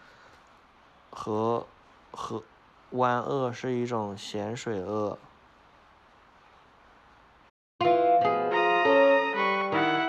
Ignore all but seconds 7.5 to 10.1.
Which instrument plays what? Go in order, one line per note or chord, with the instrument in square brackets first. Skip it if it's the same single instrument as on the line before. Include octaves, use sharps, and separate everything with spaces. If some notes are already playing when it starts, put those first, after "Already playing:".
[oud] E3 F4
[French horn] B2 [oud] F3 G#4
[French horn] F4 [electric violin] A#5 D#6
[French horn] C#4 [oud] A4
[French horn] G3 [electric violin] B4 C#6
[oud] D#3 [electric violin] E4 F#5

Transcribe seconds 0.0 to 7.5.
河河湾鳄是一种咸水鳄。